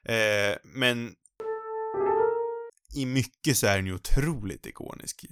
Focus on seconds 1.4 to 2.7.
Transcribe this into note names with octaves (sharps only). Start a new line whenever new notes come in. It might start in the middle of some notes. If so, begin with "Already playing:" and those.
Already playing: A4
G4
G#4
A4
A#4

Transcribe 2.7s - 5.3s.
i mycket så är den ju otroligt ikonisk.